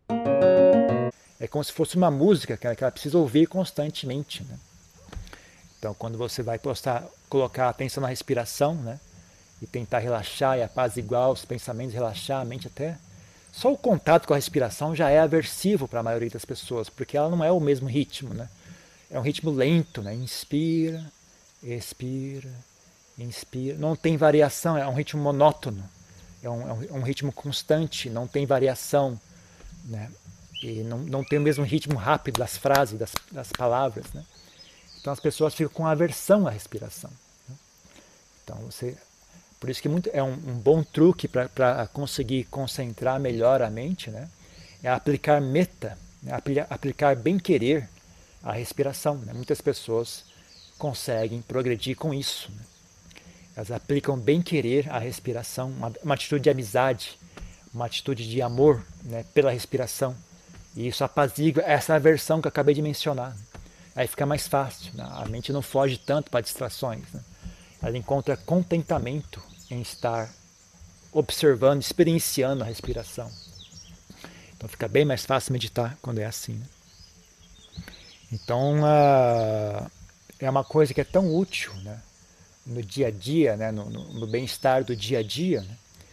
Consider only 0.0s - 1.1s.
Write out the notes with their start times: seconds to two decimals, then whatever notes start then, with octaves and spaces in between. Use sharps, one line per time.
0.10 A#3
0.25 C#3
0.41 F#3
0.57 C#4
0.73 A#3
0.89 B2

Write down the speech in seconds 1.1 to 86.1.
é como se fosse uma música que ela, precisa ouvir constantemente. Né? Então quando você vai postar, colocar atenção na respiração, né? e tentar relaxar e apaziguar os pensamentos, relaxar a mente até. Só o contato com a respiração já é aversivo para a maioria das pessoas, porque ela não é o mesmo ritmo, né? é um ritmo lento, né? Inspira, expira, inspira. Não tem variação, é um ritmo monótono. É um, é um, é um ritmo constante, não tem variação. Né? E não, não tem o mesmo ritmo rápido das frases, das, das palavras. Né? Então as pessoas ficam com aversão à respiração. Né? Então você. Por isso que muito, é um, um bom truque para conseguir concentrar melhor a mente, né? é aplicar meta, né? aplicar bem-querer a respiração. Né? Muitas pessoas conseguem progredir com isso. Né? Elas aplicam bem querer à respiração, uma, uma, atitude de amizade, uma atitude de amor né, pela respiração. E isso apazigua essa aversão que eu acabei de mencionar. Aí fica mais fácil, né? a mente não foge tanto para distrações. Né? Ela encontra contentamento em estar observando, experienciando a respiração. Então fica bem mais fácil meditar quando é assim. Né? Então, uh, é uma coisa que é tão útil né, no dia a dia, né, no, no, no bem-estar do dia a dia, né,